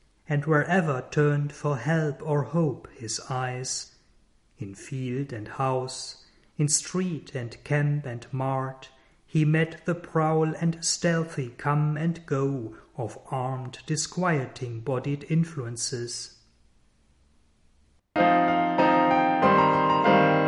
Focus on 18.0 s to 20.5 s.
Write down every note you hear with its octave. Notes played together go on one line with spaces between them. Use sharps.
F3 C4 D#4 F5
F5
F3 C4 D#4 A#5
G5
D#3 G3 C4 C6
A#5
C6
A#5
D#3 G3 C4 F5